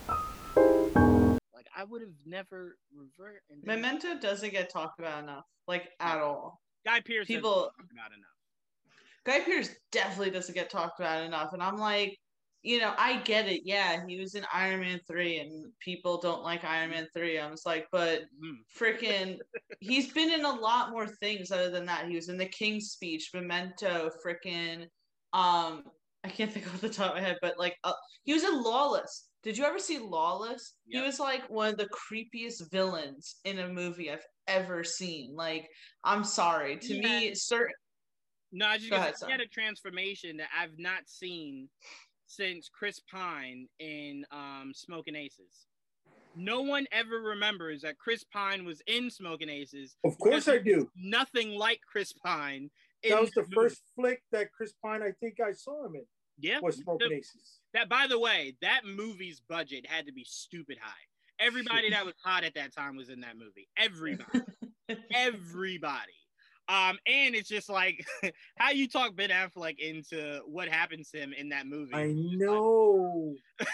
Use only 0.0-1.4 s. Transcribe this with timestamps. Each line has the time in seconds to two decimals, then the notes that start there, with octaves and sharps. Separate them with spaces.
0.09 D#6 E6
0.56 D#4 E4 G4 G#4 C5
0.95 E1 G#2 B3 G#5 C#6 G6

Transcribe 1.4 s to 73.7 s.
Like I would have never revert. And then- Memento doesn't get talked about enough, like at all. Guy Pearce doesn't people- talk about enough. Guy Pearce definitely doesn't get talked about enough. And I'm like, you know, I get it. Yeah, he was in Iron Man 3 and people don't like Iron Man 3. I was like, but Mm. freaking, he's been in a lot more things other than that. He was in The King's Speech, Memento, freaking, um, I can't think off the top of my head, but like, uh, he was in Lawless. Did you ever see Lawless? Yep. He was like one of the creepiest villains in a movie I've ever seen. Like, I'm sorry. To me, Yeah. certain No, I just Go gonna ahead, he had a transformation that I've not seen since Chris Pine in um, Smoking Aces. No one ever remembers that Chris Pine was in Smoking Aces. Of course I do. Nothing like Chris Pine. That was the movie. first flick that Chris Pine I think I saw him in Yeah. was Smoking The- Aces. That by the way, that movie's budget had to be stupid high. Everybody that was hot at that time was in that movie. Everybody. Everybody. Um, and it's just like how you talk Ben Affleck into what happens to him in that movie. I know.